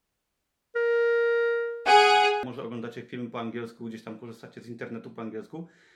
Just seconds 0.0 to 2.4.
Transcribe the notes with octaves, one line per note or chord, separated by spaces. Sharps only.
A#4
G#4 F#5